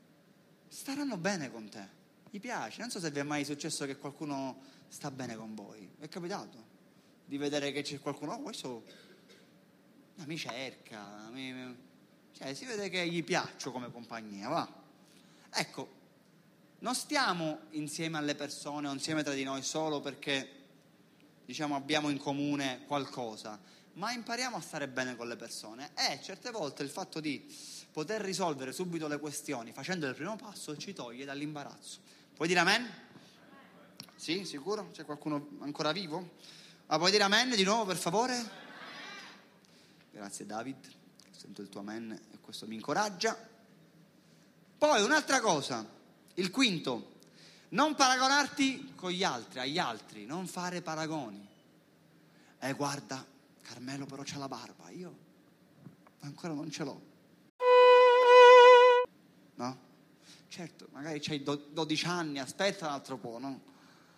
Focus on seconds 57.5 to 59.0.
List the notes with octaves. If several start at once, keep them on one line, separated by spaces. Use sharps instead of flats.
B4
B4